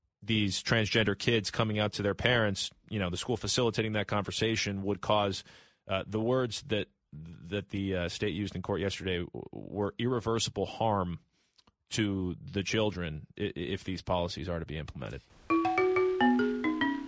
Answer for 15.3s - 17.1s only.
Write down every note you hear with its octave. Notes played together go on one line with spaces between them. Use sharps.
E4
F#5
F#4
F#4
B3
G#4
D#4
C#4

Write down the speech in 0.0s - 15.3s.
these transgender kids coming out to their parents, you know, the school facilitating that conversation would cause uh, the words that that the uh, state used in court yesterday were irreversible harm to the children if these policies are to be implemented.